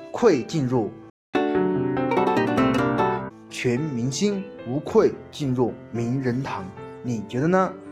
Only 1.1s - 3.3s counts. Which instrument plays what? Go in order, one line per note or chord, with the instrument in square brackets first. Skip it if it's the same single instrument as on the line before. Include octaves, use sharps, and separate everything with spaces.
[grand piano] A3 [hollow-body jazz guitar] D4 F#4
[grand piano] F#3
C3
C4
[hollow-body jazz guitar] A#4
[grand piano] G3 [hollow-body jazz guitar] F#4 A4
[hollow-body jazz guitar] F#4 A4
[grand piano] A#2 [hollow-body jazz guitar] D#4 G4
[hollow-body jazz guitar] D4 F#4
[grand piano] C2 [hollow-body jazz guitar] A3 C4
[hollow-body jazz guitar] C4
[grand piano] C2 [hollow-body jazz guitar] A#3 D4
[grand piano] G3 [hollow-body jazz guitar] F#4 A4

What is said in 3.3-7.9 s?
全明星，无愧进入名人堂。你觉得呢？